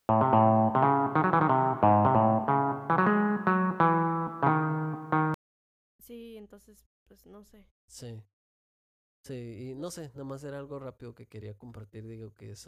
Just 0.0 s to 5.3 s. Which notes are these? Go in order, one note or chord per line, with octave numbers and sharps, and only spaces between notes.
A2
C3
A2
C3
C#3
D#3
F#3
E3
D#3
C3
G#2
C3
A2
C#3
E3
F#3
G#3
F#3
E3
C#3
D#3
D#3